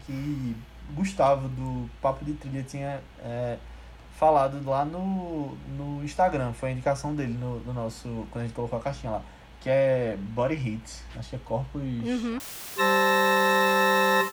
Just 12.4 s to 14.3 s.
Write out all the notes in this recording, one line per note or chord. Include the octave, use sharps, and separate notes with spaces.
G3 C5 A5 E6 A#6